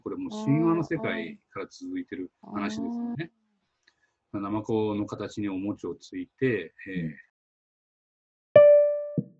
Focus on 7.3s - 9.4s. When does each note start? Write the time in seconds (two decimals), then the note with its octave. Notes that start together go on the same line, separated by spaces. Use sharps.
8.56 D5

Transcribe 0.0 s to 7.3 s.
これもう神話の世界から続いてる話ですよね。ナマコの形にお餅をついて、えーうん